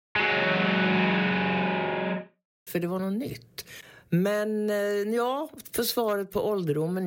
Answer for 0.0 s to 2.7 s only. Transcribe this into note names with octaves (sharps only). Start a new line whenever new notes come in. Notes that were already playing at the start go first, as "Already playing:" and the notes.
F#3 G#3